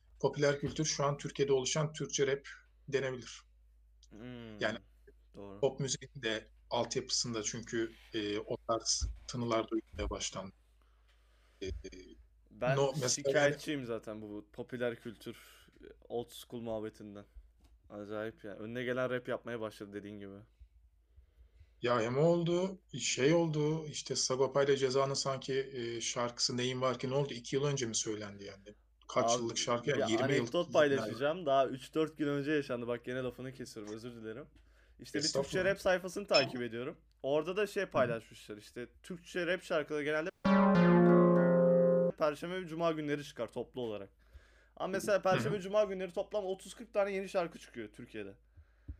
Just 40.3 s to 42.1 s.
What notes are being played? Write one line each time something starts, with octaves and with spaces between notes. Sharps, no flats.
G3 G#3 C#4
A#2 F3
G#3 C#4
C3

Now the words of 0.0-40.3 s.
popüler kültür şu an Türkiye'de oluşan Türkçe rap denebilir. Yani Hmm, doğru. pop müziğin de altyapısında çünkü e, o tarz tınılar duymaya başlandı. E, Ben no, mesela yani şikayetçiyim zaten bu popüler kültür old school muhabbetinden. Acayip ya. Önüne gelen rap yapmaya başladı dediğin gibi. ya hem oldu şey oldu işte Sagopa ile Ceza'nın sanki e, şarkısı Neyin Var Ki Ne Oldu? iki yıl önce mi söylendi yani? Kaç Abi yıllık şarkı yani bir 20 yıl anekdot yani paylaşacağım. Daha üç dört gün önce yaşandı. Bak gene lafını kesiyorum. Özür dilerim. İşte bir Türkçe rap sayfasını takip ediyorum. Orada da şey paylaşmışlar. İşte Türkçe rap şarkıları genelde